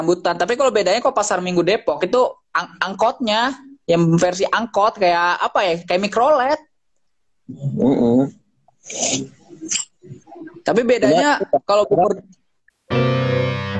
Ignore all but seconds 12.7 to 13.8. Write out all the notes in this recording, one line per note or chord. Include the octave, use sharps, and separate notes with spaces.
G2 C3 A#3 F#4 B4 C5 D5 E7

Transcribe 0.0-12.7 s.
Rambutan. Tapi kalau bedanya kok Pasar Minggu Depok itu ang angkotnya yang versi angkot kayak apa ya? Kayak mikrolet. Uh -uh. Tapi bedanya ya. kalau Bogor